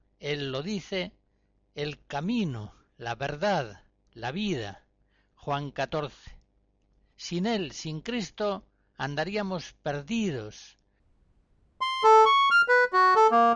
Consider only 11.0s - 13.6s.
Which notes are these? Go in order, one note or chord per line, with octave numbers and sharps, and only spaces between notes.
C6
A4
C#6
F6
B4
F#4
A4
A#3